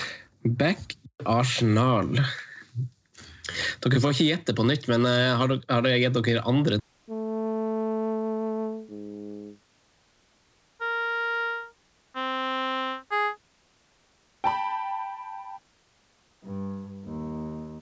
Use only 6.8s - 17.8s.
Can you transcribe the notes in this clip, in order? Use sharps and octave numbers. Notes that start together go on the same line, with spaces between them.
A3
G#2
A#4
C4
G#4
G5 A5 B5
G2
D#2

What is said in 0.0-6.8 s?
Back i Arsenal. Dere får ikke gjette på nytt, men eh, har dere, har dere gitt dere andre